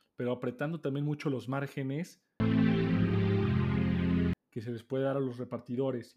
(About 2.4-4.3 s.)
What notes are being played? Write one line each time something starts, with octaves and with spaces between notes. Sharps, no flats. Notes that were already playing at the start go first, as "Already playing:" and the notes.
Already playing: A2 E3 A3 C4
G4
G#2 F3 G#3 G4
G4
F2 C3 F3 G#3 G4